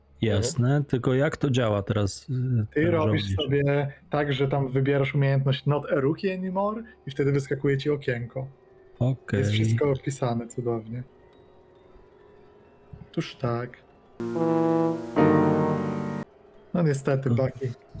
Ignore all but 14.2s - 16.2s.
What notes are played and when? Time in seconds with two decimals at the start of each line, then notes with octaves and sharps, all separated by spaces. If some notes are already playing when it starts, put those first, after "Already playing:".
Already playing: A#2 F3 A#3
14.36 E3
15.16 G2 D3 D#3 F#3 A#3 D#4